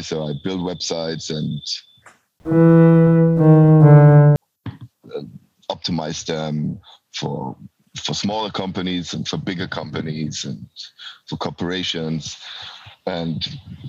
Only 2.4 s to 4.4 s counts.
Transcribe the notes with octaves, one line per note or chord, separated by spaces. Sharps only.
E3
D#3
D3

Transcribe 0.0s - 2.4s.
So I build websites and